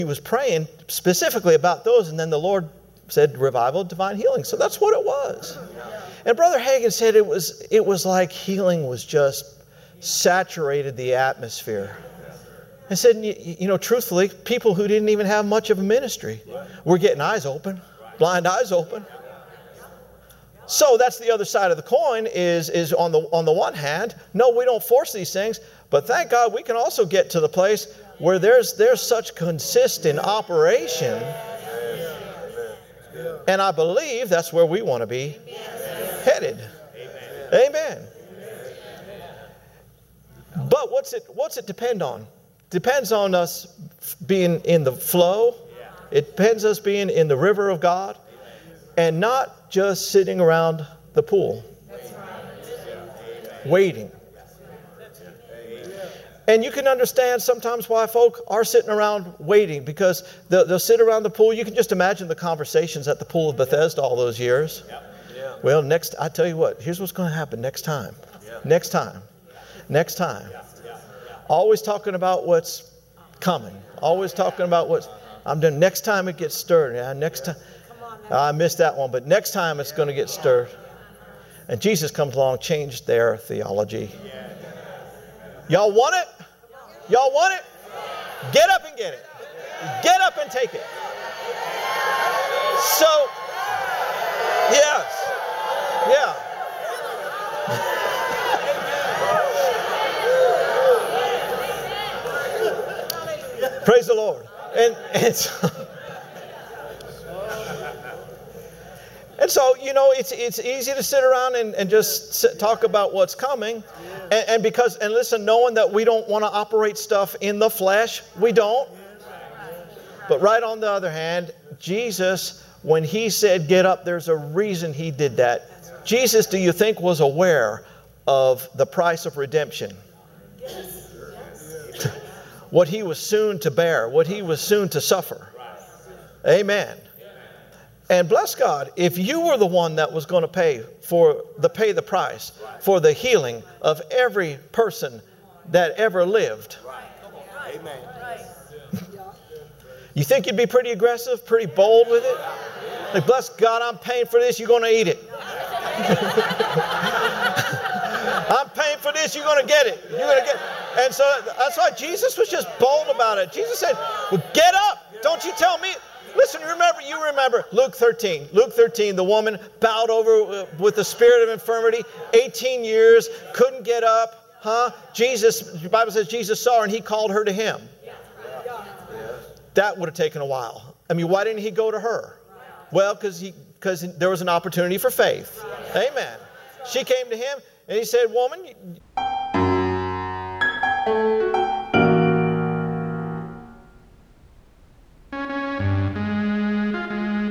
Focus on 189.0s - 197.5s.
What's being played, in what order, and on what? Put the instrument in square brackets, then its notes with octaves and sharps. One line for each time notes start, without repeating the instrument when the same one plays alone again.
[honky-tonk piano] G5
F#2
G#6
G5
A3
F#4
G5
[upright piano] A1 A#3 F#4 F6 D7 F#7
[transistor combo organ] C#4
C#4
G2
G#3
F4
G#3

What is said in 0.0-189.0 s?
He was praying specifically about those, and then the Lord said revival, of divine healing. So that's what it was. And Brother Hagin said it was, it was like healing was just saturated the atmosphere. I said, you know, truthfully, people who didn't even have much of a ministry were getting eyes open, blind eyes open. So that's the other side of the coin is, is on, the, on the one hand, no, we don't force these things, but thank God we can also get to the place where there's, there's such consistent operation. And I believe that's where we want to be headed. Amen. But what's it, what's it depend on? Depends on us being in the flow. It depends us being in the river of God and not just sitting around the pool waiting. And you can understand sometimes why folk are sitting around waiting because they'll, they'll, sit around the pool. You can just imagine the conversations at the pool of Bethesda all those years. Well, next, I tell you what, here's what's going to happen next time. Next time. Next time. Always talking about what's coming. Always talking about what's. I'm doing. Next time it gets stirred. Yeah, next time. I missed that one, but next time it's going to get stirred. And Jesus comes along, changed their theology. Y'all want it? Y'all want it? Get up and get it. Get up and take it. So, yes. Yeah. Praise the Lord. And, and so, and so, you know, it's, it's easy to sit around and, and just sit, talk about what's coming. And, and because, and listen, knowing that we don't want to operate stuff in the flesh, we don't. But right on the other hand, Jesus, when he said, Get up, there's a reason he did that. Jesus, do you think, was aware of the price of redemption? What he was soon to bear, what he was soon to suffer. Amen. And bless God, if you were the one that was going to pay for the pay the price for the healing of every person that ever lived. Amen. You think you'd be pretty aggressive, pretty bold with it? Like, bless God, I'm paying for this, you're going to eat it. I'm paying for this, you're going to get it. You're going to get it. And so that's why Jesus was just bold about it. Jesus said, well, Get up. Don't you tell me. Listen, remember, you remember Luke 13. Luke 13, the woman bowed over uh, with the spirit of infirmity, 18 years, couldn't get up. Huh? Jesus, the Bible says Jesus saw her and he called her to him. That would have taken a while. I mean, why didn't he go to her? Well, because he because there was an opportunity for faith. Amen. She came to him and he said, Woman,